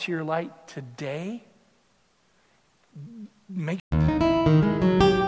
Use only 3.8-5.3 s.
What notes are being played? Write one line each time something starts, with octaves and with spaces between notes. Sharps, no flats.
D#2
D#4
E4
D#3
G#3
F#3
G4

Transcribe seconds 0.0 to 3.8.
to your light today, make